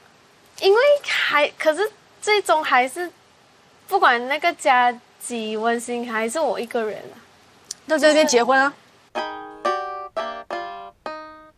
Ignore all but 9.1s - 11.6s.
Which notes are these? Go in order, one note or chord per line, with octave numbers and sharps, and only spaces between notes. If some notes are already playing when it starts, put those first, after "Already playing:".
D#3 D#4 G#4 G5 B5
F#4 G4 D5
A#3 D4 G4 E5
G3 F4
D#4